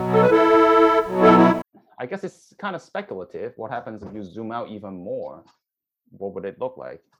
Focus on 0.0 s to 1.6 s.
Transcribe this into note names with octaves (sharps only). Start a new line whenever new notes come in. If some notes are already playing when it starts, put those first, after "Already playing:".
Already playing: B2 F#3
A4
B4
E4 A4
B2 F#3
E4 A4
E4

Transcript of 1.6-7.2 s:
I guess it's kind of speculative. What happens if you zoom out even more? What would it look like?